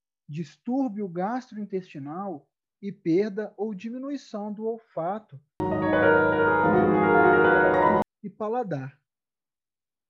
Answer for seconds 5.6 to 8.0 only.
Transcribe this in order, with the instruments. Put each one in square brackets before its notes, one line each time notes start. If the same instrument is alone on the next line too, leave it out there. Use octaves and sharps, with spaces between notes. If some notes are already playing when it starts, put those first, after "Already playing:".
Already playing: [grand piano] G#2 D#3 F#3 A#5
D#5
C#5
B4
A#4
A#4
G#4
F2 D#3 G#3 F4
F#4
G#4
G#4
A#4
F4
F#4
A#4
B4
C#5
D#5
A#5
F3 G#3 B5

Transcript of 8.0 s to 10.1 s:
e paladar.